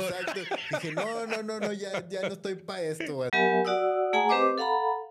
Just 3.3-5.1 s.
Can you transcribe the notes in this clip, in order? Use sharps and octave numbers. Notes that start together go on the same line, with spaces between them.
F#3 B3 G4 A#4 E5 G#5
F#4 D5 F#5 D#6 E6
A3 G#4 F#5 G#5 A#5
C4 G4 B4 C5 D#5 D6
A4 F5 F#5 A#5 B5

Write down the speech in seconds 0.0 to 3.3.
Exacto. Dije, no, no, no, no, ya, ya no estoy para esto, güey.